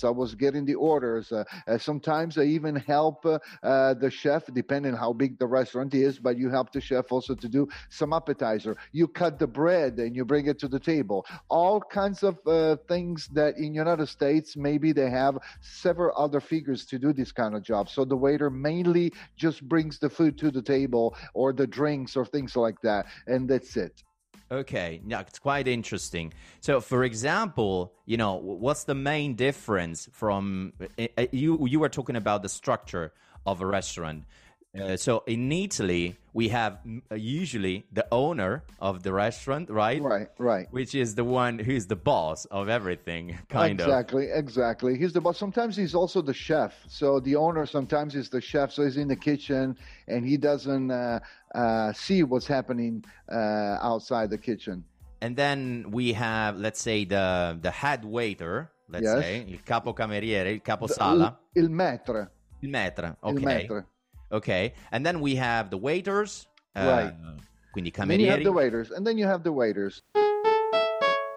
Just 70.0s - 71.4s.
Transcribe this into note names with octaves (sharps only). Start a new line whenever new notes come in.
G#4
A4
E5
C#5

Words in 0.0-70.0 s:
I was getting the orders. Uh, uh sometimes I even help uh, uh, the chef, depending how big the restaurant is. But you help the chef also to do some appetizer. You cut the bread and you bring it to the table. All kinds of things that in United States maybe they have several other figures to do this kind of job. So the waiter mainly just brings the food to the table or the drinks or things like that, and that's it. Okay, yeah, it's quite interesting. So, for example, you know, what's the main difference from uh, you? You were talking about the structure of a restaurant. Uh, so in Italy, we have uh, usually the owner of the restaurant, right? Right, right. Which is the one who's the boss of everything, kind exactly, of. Exactly, exactly. He's the boss. Sometimes he's also the chef. So the owner sometimes is the chef. So he's in the kitchen and he doesn't uh, uh, see what's happening uh, outside the kitchen. And then we have, let's say, the the head waiter. Let's yes. say il capo cameriere, il capo sala. Il, il maître. Il maître. Okay. Il maître. Okay, and then we have the waiters. Uh, right. Quindi camerieri. Then you have the waiters, and then you have the waiters.